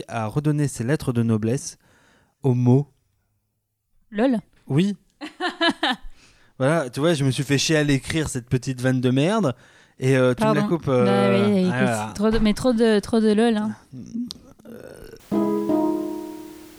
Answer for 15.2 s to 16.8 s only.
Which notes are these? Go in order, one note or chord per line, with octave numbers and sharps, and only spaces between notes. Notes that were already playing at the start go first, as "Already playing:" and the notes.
G#3 E4 G#4
D#4 F4